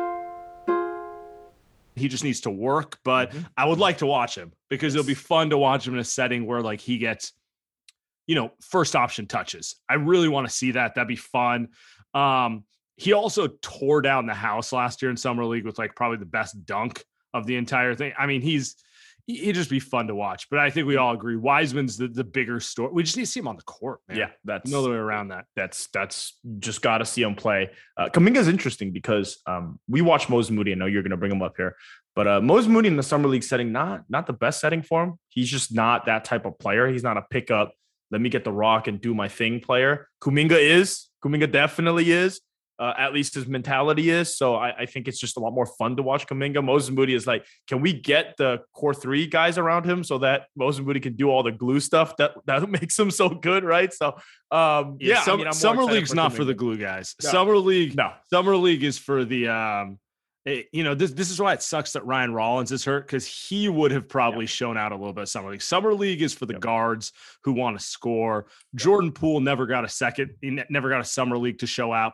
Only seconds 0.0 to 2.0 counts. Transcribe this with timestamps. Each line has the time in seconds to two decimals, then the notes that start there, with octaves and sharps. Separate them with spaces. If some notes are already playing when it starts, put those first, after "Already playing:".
Already playing: F4 A4 C5 F5
0.67 F4 G#4 C5